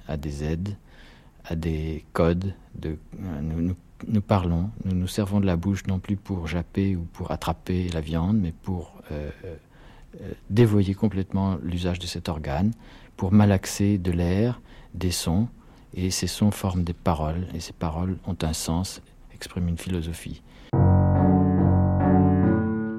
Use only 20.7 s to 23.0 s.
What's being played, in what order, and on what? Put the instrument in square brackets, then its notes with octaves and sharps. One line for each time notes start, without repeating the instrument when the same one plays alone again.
[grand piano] F#1
F#2 D3
F#1
F#2 D3
A2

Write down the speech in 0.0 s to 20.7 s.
à des aides, à des codes. De, nous, nous, parlons, nous nous servons de la bouche non plus pour japper ou pour attraper la viande, mais pour euh, euh, dévoyer complètement l'usage de cet organe, pour malaxer de l'air, des sons, et ces sons forment des paroles, et ces paroles ont un sens, expriment une philosophie.